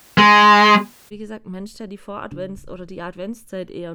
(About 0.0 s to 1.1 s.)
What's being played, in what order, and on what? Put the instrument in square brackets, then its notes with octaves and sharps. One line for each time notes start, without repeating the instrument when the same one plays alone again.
[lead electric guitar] G#3